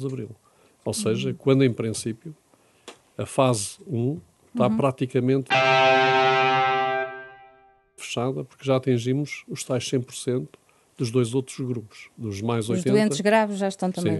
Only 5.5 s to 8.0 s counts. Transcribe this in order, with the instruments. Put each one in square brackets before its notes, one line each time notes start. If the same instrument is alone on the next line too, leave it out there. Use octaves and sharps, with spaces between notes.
[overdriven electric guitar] G4 E5